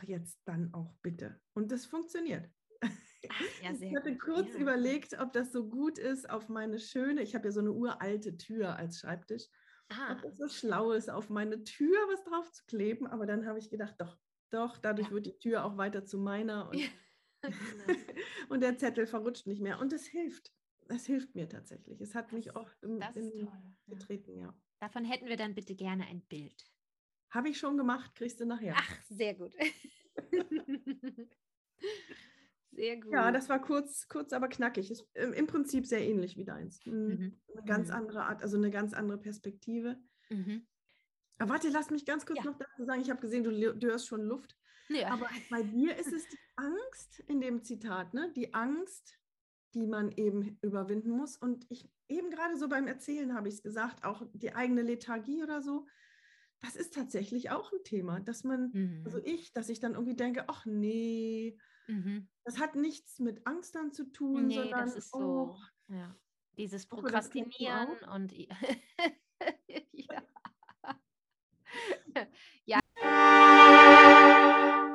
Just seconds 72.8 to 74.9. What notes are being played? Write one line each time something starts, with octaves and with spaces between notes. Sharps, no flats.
D4 G4 A#4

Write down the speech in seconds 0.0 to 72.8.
jetzt dann auch bitte. Und das funktioniert. Ach, ja, ich hatte kurz ja. überlegt, ob das so gut ist auf meine schöne, ich habe ja so eine uralte Tür als Schreibtisch, ah. ob es so schlau ist, auf meine Tür was drauf zu kleben. Aber dann habe ich gedacht, doch, doch, dadurch ja. wird die Tür auch weiter zu meiner und, genau. und der Zettel verrutscht nicht mehr. Und es hilft. Es hilft mir tatsächlich. Es hat das, mich oft in, in getreten, ja. Davon hätten wir dann bitte gerne ein Bild. Habe ich schon gemacht, kriegst du nachher. Ach, sehr gut. Sehr gut. Ja, das war kurz, kurz aber knackig. Ist im Prinzip sehr ähnlich wie deins. Mhm. mhm. Eine ganz mhm. andere Art, also eine ganz andere Perspektive. Mhm. Aber warte, lass mich ganz kurz ja. noch dazu sagen. Ich habe gesehen, du, du hörst schon Luft. Ja. Aber bei dir ist es die Angst in dem Zitat, ne? Die Angst, die man eben überwinden muss. Und ich eben gerade so beim Erzählen habe ich es gesagt, auch die eigene Lethargie oder so. das ist tatsächlich auch ein Thema, dass man, Mhm. also ich, dass ich dann irgendwie denke, ach nee, Mhm. Das hat nichts mit Angst dann zu tun, Nee, sondern das ist oh, so, ja. Dieses du Prokrastinieren und ja. Ja,